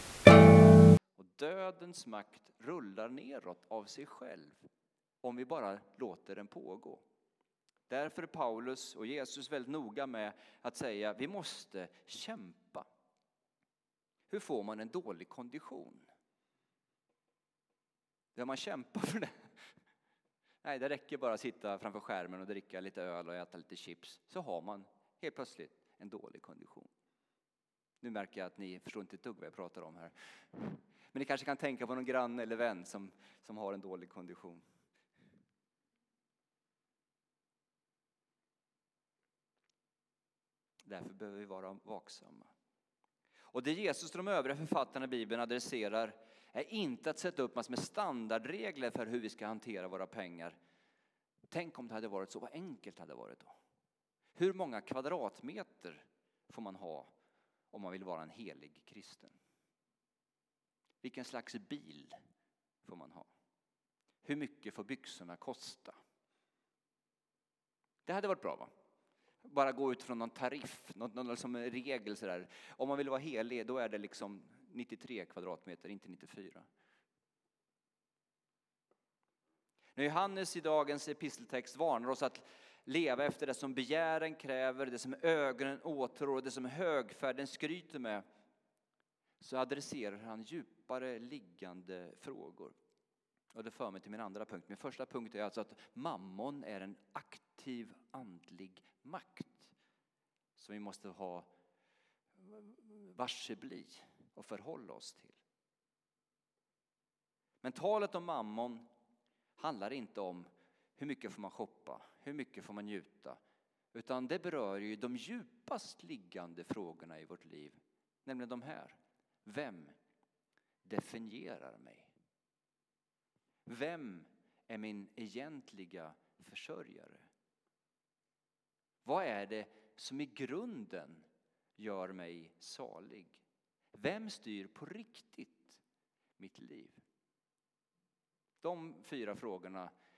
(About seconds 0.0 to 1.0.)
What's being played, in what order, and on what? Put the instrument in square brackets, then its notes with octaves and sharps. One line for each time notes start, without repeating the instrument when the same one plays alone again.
[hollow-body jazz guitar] G2 E3 A3 D5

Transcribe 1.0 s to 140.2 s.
och dödens makt rullar neråt av sig själv om vi bara låter den pågå. Därför är Paulus och Jesus väldigt noga med att säga vi måste kämpa. Hur får man en dålig kondition? Behöver man kämpa för det? Nej, det räcker bara att sitta framför skärmen och dricka lite öl och äta lite chips så har man helt plötsligt en dålig kondition. Nu märker jag att ni förstår inte ett dugg vad jag pratar om här. Men ni kanske kan tänka på någon granne eller vän som, som har en dålig kondition. Därför behöver vi vara vaksamma. Och det Jesus och de övriga författarna i Bibeln adresserar är inte att sätta upp massor med standardregler för hur vi ska hantera våra pengar. Tänk om det hade varit så, vad enkelt det hade varit då. Hur många kvadratmeter får man ha om man vill vara en helig kristen? Vilken slags bil får man ha? Hur mycket får byxorna kosta? Det hade varit bra va? bara gå ut från någon tariff, någon, någon liksom regel sådär. Om man vill vara helig, då är det liksom 93 kvadratmeter, inte 94. När Johannes i dagens episteltext varnar oss att leva efter det som begären kräver, det som ögonen åtrår och det som högfärden skryter med, så adresserar han djupare liggande frågor. Och det för mig till min andra punkt. Min första punkt är alltså att mammon är en aktiv andlig makt som vi måste ha varse bli och förhålla oss till. Men talet om mammon handlar inte om hur mycket får man shoppa, hur mycket får man njuta, utan det berör ju de djupast liggande frågorna i vårt liv, nämligen de här. Vem definierar mig? Vem är min egentliga försörjare? Vad är det som i grunden gör mig salig? Vem styr på riktigt mitt liv? De fyra frågorna